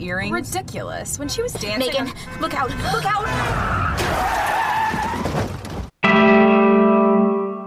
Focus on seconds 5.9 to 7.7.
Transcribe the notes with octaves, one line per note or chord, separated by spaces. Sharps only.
G3 A3 G4 E5